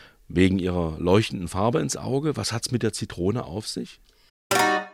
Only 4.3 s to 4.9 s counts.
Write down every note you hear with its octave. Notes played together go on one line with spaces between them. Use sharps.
G3 D#4 F#4